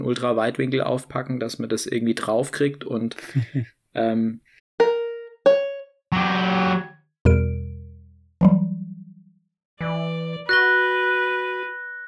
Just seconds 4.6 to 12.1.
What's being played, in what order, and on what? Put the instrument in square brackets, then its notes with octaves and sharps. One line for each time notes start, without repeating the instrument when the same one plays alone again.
[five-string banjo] A#4
C#5
[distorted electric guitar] F#3 G4
[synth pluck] E2 B2 G3 A#4 D7
E3 F#3 G3
[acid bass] E3 [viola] D5
[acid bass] F#4 [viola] B4 [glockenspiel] F#6 A#6 G7